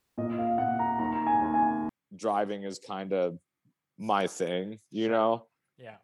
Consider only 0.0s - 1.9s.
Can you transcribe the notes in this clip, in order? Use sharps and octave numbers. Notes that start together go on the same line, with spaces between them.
A#2 D#5
F5
A#2 F#5
A#5
D#2 A#5
G#5
D#2
G#5